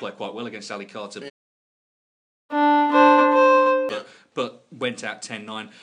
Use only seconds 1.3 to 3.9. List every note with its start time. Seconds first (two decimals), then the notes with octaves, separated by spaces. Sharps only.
2.52 D4
2.91 D4 C5
3.33 C5